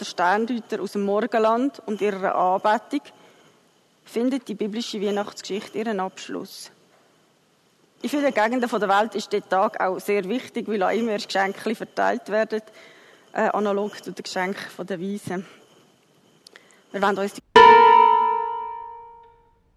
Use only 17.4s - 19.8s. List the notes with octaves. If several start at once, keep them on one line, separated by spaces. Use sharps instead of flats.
A4 A#4 B5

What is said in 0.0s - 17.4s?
Sterndeuter aus dem Morgenland und ihrer Anbetung findet die biblische Weihnachtsgeschichte ihren Abschluss. In vielen Gegenden der Welt ist der Tag auch sehr wichtig, weil auch immer Geschenke verteilt werden, äh, analog zu den Geschenken der Weisen. Wir werden uns die